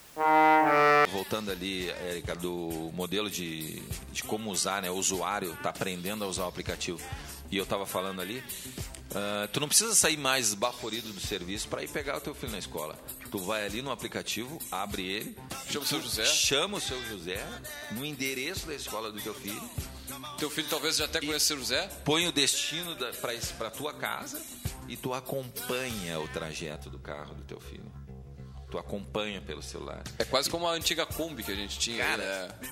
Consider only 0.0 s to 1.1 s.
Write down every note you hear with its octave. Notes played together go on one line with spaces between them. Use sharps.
D#3
D3